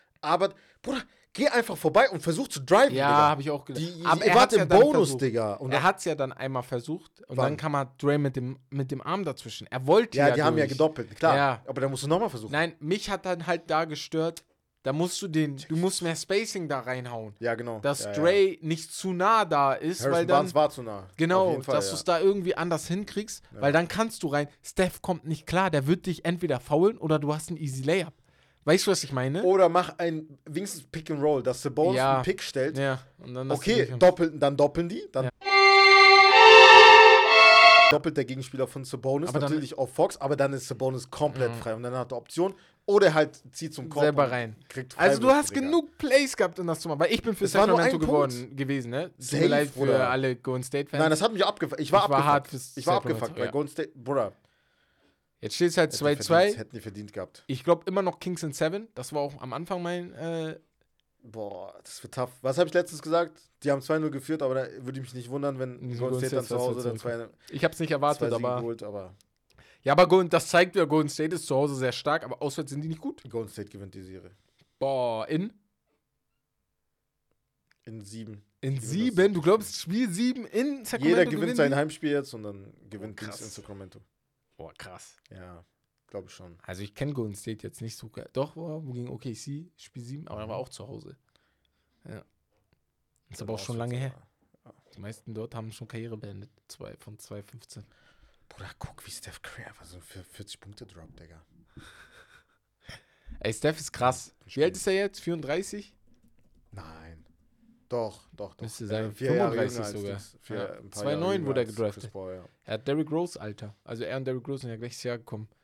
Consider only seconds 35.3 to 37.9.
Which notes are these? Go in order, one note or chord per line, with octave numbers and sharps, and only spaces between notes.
G4 C7
G4 A4 C5 A5 A#5
E5 F5 C#6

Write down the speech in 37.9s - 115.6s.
doppelt der Gegenspieler von Sabonis Aber natürlich auf Fox, aber dann ist Sabonis komplett frei und dann hat er Option oder halt zieht zum Korb selber rein. Also du hast Digga. genug Plays gehabt, um das zu machen. Weil ich bin für nur Sacramento geworden Punkt. gewesen, ne? Tut mir leid für Bruder. alle Golden State-Fans. Nein, das hat mich abgefuckt. Ich war Ich war abgefuckt. hart fürs ich war abgefuckt, weil ja. Golden State, Bruder, Jetzt steht es halt hätten die verdient- 2-2. Hätten die verdient gehabt. Ich glaube immer noch Kings in 7. Das war auch am Anfang mein. Äh, Boah, das wird tough. Was habe ich letztens gesagt? Die haben 2-0 geführt, aber da würde ich mich nicht wundern, wenn Die Golden State dann zu Golden Hause dann zwei, zwei ich habe es nicht erwartet, aber. geholt, aber Ja, aber Golden, das zeigt ja, Golden State ist zu Hause sehr stark, aber auswärts sind die nicht gut. Golden State gewinnt die Serie. Boah, in? In sieben. In sieben? Du glaubst, Spiel sieben in Sacramento Jeder gewinnt sein? Heimspiel jetzt und dann gewinnt krass. Dings in Sacramento. Boah, krass. Ja, glaube ich schon. Also ich kenne Golden State jetzt nicht so geil. Doch, war gegen OKC, Spiel 7, aber er war auch zu Hause. Ja. Ist aber auch schon lange her. Die meisten dort haben schon Karriere beendet. Zwei, von 2015. Bruder, guck, wie Steph Curry einfach so für 40 Punkte droppt, Digga. Ey, Steph ist krass. Wie alt ist er jetzt? 34? Nein. Doch, doch, doch. Müsste sein, Jahre 35 jünger als sogar. Vier, Ja. ein paar 2,9 Jahre jünger wurde er gedraftet. Paul, ja. Er hat Derrick Rose Alter. Also er und Derrick Rose sind ja gleiches Jahr gekommen.